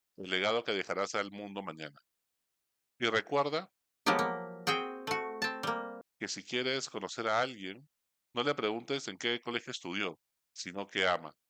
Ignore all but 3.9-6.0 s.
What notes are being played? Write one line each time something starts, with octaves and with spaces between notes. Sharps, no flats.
F3 F#3 G#3 A#3 B3 G4
A#3
C4 F#4 G#4 G5
A3 F#4
C4 A5
G3 A#3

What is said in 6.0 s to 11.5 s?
que si quieres conocer a alguien, no le preguntes en qué colegio estudió, sino qué ama,